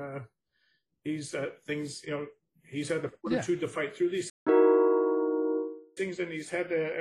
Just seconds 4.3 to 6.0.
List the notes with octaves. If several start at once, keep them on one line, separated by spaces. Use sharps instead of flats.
D#4 E4 F#4 A#4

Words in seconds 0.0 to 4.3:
uh, he's uh, things, you know, he's had the fortitude yeah. to fight through these